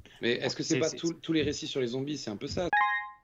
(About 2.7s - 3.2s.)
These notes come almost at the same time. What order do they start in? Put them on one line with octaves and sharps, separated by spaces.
G#5 A#6 C6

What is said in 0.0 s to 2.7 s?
Mais est-ce que c'est pas tous les récits sur les zombies C'est un peu ça?